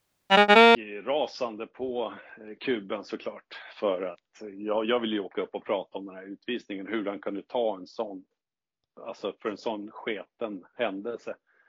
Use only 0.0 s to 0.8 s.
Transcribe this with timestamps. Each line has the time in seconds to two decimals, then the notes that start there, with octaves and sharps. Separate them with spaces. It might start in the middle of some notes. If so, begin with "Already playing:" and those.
0.31 G3
0.37 G#3
0.49 G#3
0.55 A#3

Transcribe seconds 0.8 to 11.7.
rasande på eh, kuben såklart. För att jag, jag vill ju åka upp och prata om den här utvisningen. Hur han kunde ta en sån, alltså för en sån sketen händelse